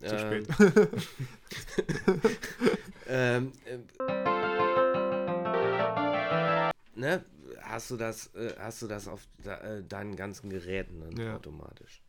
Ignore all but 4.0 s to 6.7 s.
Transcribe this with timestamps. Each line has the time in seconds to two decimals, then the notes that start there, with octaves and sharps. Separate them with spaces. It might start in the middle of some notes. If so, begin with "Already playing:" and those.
Already playing: C4
4.08 G3
4.25 F4 A4 C5
4.43 F5
4.59 F4
4.76 C4
4.94 G3
5.12 G3
5.27 F3
5.45 A3
5.53 G4 A#4
5.62 A#2
5.73 E5
5.79 A3 A#4 D5
5.96 D4 D5 F5
6.13 A3 E5 G5
6.30 E3 E5 G5
6.47 E4 A5
6.56 G5 A#5